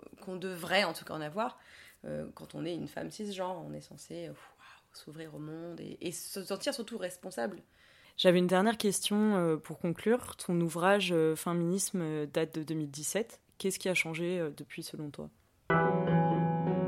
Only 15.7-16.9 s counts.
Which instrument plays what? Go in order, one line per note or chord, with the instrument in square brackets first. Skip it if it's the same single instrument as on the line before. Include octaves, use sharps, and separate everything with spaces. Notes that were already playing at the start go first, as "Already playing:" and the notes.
Already playing: [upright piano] E3 [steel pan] G4 B4 E5
[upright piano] F#3
E3
E3
F#3